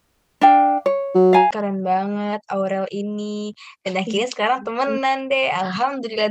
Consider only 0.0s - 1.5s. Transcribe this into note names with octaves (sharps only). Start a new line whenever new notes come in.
D4 F5 G5
C#5
F#3
F5 G#5 A#5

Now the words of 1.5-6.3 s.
keren banget Aurel ini. Dan akhirnya sekarang temenan deh. Alhamdulillah